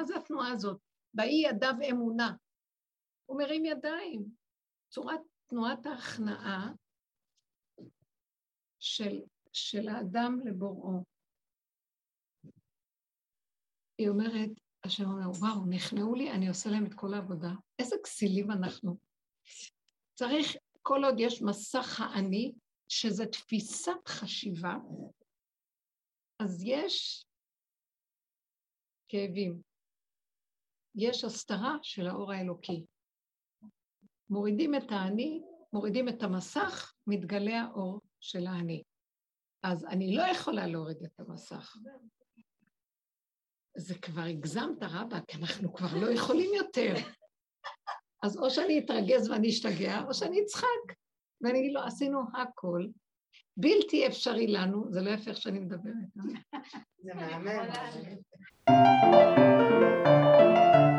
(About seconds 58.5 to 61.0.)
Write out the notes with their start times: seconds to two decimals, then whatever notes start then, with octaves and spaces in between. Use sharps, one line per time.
58.67 C3 F5
58.85 G5
59.02 F3 A3 F5
59.12 D5
59.20 E5
59.36 C3 D5
59.59 A#4
59.70 F3 A3
59.81 C5
60.05 D3 D5
60.22 D5
60.34 D5
60.39 F3 A3 E5
60.56 F5
60.73 D3 E5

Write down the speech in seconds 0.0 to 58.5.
זה התנועה הזאת? באי ידיו אמונה. הוא מרים ידיים. צורת תנועת ההכנעה של, של האדם לבוראו. היא אומרת, השם אומר, וואו, נכנעו לי, אני עושה להם את כל העבודה. איזה כסילים אנחנו. צריך, כל עוד יש מסך האני, שזה תפיסת חשיבה, אז יש כאבים. יש הסתרה של האור האלוקי. מורידים את האני, מורידים את המסך, מתגלה האור של האני. אז אני לא יכולה להוריד את המסך. זה כבר הגזמת רבה, כי אנחנו כבר לא יכולים יותר. אז או שאני אתרגז ואני אשתגע, או שאני אצחק. ואני אגיד לו, עשינו הכל, בלתי אפשרי לנו, זה לא יפה איך שאני מדברת. אה? זה מהמם.